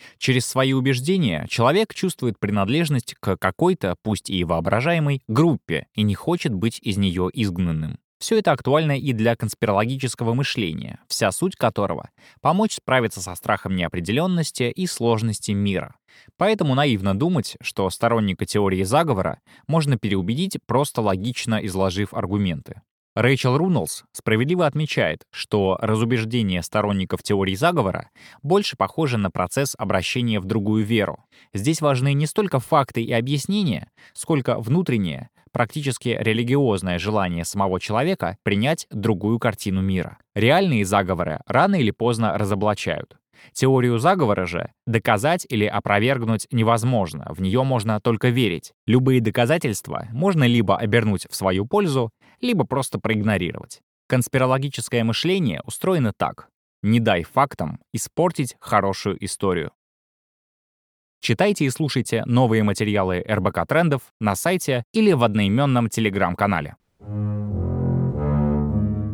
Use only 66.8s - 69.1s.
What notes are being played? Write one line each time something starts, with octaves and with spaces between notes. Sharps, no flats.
G#2
F1
D2
G#2